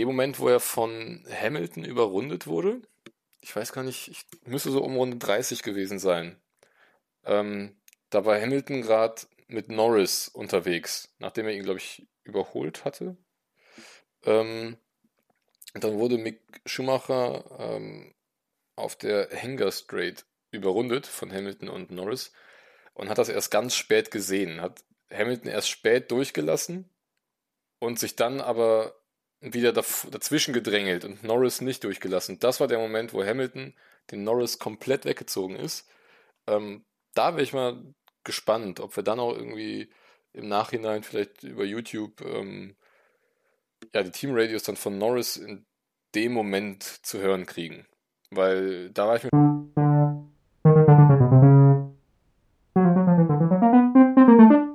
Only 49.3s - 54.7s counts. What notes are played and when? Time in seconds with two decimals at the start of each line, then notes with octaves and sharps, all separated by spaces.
49.33 D3
49.77 D3
50.65 D#3
50.75 D#3
50.88 D3
50.98 D3
51.09 C#3
51.20 B2
51.31 C3
51.42 C#3
52.76 F#3
52.85 F3
52.96 F#3
53.07 F3
53.18 E3
53.29 D3
53.40 E3
53.51 F#3
53.62 A#3
53.73 B3
53.95 C4
54.17 C4
54.28 A#3
54.39 A3
54.50 D4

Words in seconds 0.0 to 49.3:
dem Moment, wo er von Hamilton überrundet wurde, ich weiß gar nicht, ich müsste so um Runde 30 gewesen sein. Ähm, da war Hamilton gerade mit Norris unterwegs, nachdem er ihn, glaube ich, überholt hatte. Ähm, dann wurde Mick Schumacher ähm, auf der Hanger Straight überrundet von Hamilton und Norris und hat das erst ganz spät gesehen. Hat Hamilton erst spät durchgelassen und sich dann aber wieder dazwischen gedrängelt und Norris nicht durchgelassen. Das war der Moment, wo Hamilton den Norris komplett weggezogen ist. Ähm, da wäre ich mal gespannt, ob wir dann auch irgendwie im Nachhinein vielleicht über YouTube ähm, ja, die Teamradios dann von Norris in dem Moment zu hören kriegen. Weil da war ich mir